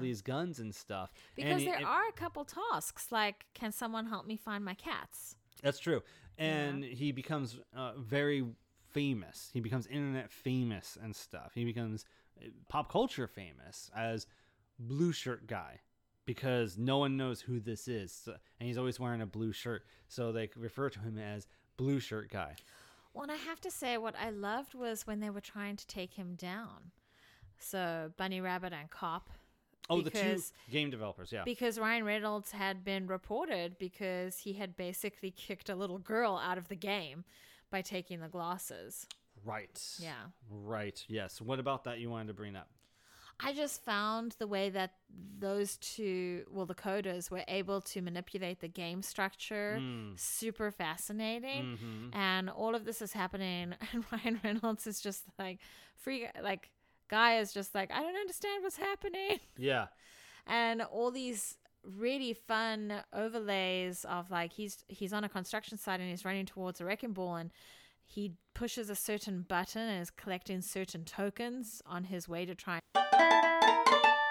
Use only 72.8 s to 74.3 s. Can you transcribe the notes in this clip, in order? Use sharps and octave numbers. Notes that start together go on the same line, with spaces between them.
D5 G5
G5
E4
A5
E4
A5
A#4 A#5
C6
D5
A5